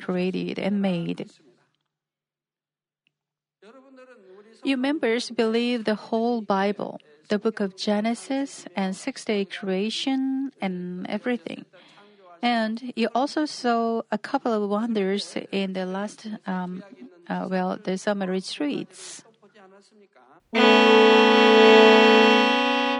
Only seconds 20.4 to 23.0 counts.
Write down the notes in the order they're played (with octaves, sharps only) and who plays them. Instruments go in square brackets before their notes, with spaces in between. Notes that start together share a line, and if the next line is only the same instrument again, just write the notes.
[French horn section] A3 A4 [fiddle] B3 C#4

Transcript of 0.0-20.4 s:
created and made. You members believe the whole Bible, the book of Genesis and six day creation and everything. And you also saw a couple of wonders in the last, um, uh, well, the summer retreats.